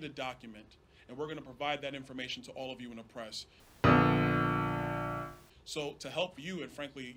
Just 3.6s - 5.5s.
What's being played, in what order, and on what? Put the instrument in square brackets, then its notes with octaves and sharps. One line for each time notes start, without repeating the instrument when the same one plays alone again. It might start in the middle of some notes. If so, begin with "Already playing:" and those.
[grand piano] A#1 D3 B3 D#6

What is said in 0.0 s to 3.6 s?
to document, and we're going to provide that information to all of you in the press.